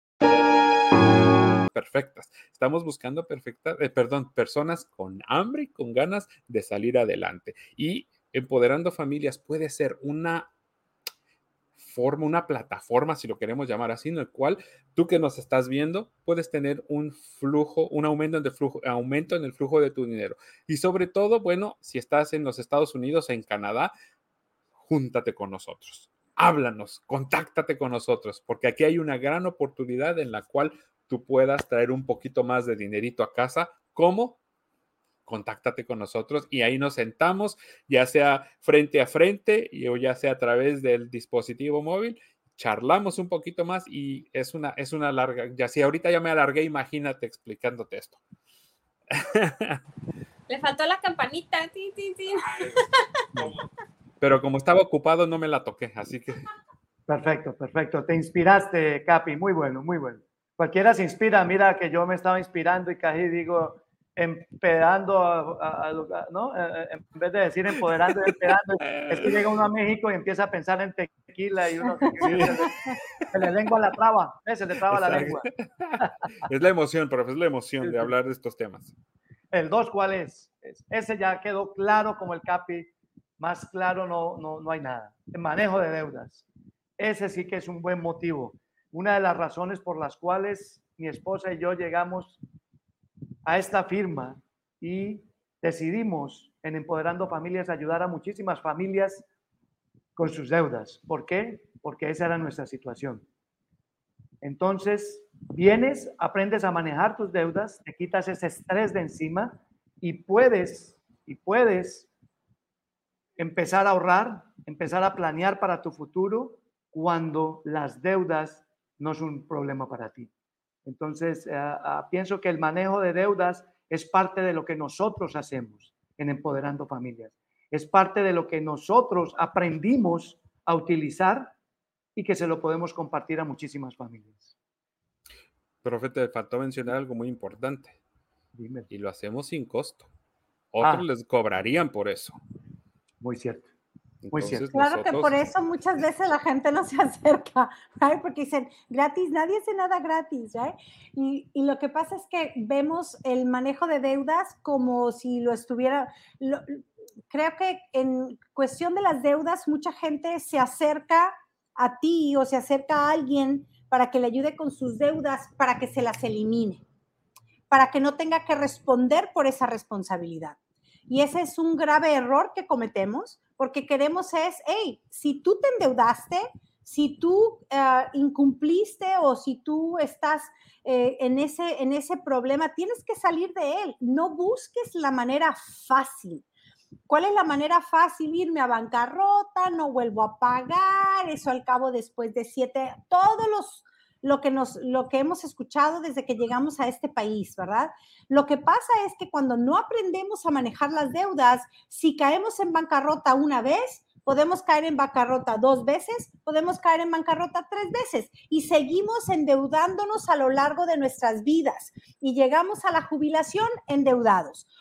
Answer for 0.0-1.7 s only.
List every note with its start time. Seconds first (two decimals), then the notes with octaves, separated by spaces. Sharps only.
0.21 D4 A#4 G#5
0.92 F#2 A2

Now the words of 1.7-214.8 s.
perfectas. Estamos buscando perfectas, eh, personas con hambre y con ganas de salir adelante. Y empoderando familias puede ser una forma, una plataforma, si lo queremos llamar así, en el cual tú que nos estás viendo puedes tener un flujo, un aumento en, el flujo, aumento en el flujo de tu dinero. Y sobre todo, bueno, si estás en los Estados Unidos, en Canadá, júntate con nosotros. Háblanos, contáctate con nosotros, porque aquí hay una gran oportunidad en la cual tú puedas traer un poquito más de dinerito a casa. ¿Cómo? Contáctate con nosotros y ahí nos sentamos, ya sea frente a frente o ya sea a través del dispositivo móvil charlamos un poquito más y es una, es una larga, ya si ahorita ya me alargué, imagínate explicándote esto. Le faltó la campanita. Pero como estaba ocupado no me la toqué, así que... Perfecto, perfecto. Te inspiraste, Capi, muy bueno, muy bueno. Cualquiera se inspira, mira que yo me estaba inspirando y casi digo, empedando, a, ¿no? Eh, eh, en vez de decir empoderando, empedando, es que llega uno a México y empieza a pensar en tequila y uno se, le lengua la traba, ¿eh? se le traba la lengua. Es la emoción, profe, es la emoción de hablar de estos temas. El dos, ¿cuál es? Ese ya quedó claro como el Capi más claro no, no, no hay nada. El manejo de deudas. Ese sí que es un buen motivo. Una de las razones por las cuales mi esposa y yo llegamos a esta firma y decidimos en Empoderando Familias ayudar a muchísimas familias con sus deudas. ¿Por qué? Porque esa era nuestra situación. Entonces, vienes, aprendes a manejar tus deudas, te quitas ese estrés de encima y puedes, y puedes empezar a ahorrar, empezar a planear para tu futuro cuando las deudas no son un problema para ti. Entonces, eh, ah, pienso que el manejo de deudas es parte de lo que nosotros hacemos en Empoderando Familias. Es parte de lo que nosotros aprendimos a utilizar y que se lo podemos compartir a muchísimas familias. Profe, te faltó mencionar algo muy importante. Dime. Y lo hacemos sin costo. Otros ah. les cobrarían por eso. Muy cierto. Muy cierto. Claro que por eso muchas veces la gente no se acerca, porque dicen, gratis, nadie hace nada gratis, y, y, lo que pasa es que vemos el manejo de deudas como si lo estuviera, creo que en cuestión de las deudas, mucha gente se acerca a ti o se acerca a alguien para que le ayude con sus deudas, para que se las elimine, para que no tenga que responder por esa responsabilidad. Y ese es un grave error que cometemos porque queremos es, hey, si tú te endeudaste, si tú eh, incumpliste o si tú estás eh, en, ese, en ese problema, tienes que salir de él. No busques la manera fácil. ¿Cuál es la manera fácil? Irme a bancarrota, no vuelvo a pagar, eso al cabo después de siete, todos los lo que, nos, lo que hemos escuchado desde que llegamos a este país, ¿verdad? Lo que pasa es que cuando no aprendemos a manejar las deudas, si caemos en bancarrota una vez, podemos caer en bancarrota dos veces, podemos caer en bancarrota tres veces y seguimos endeudándonos a lo largo de nuestras vidas y llegamos a la jubilación endeudados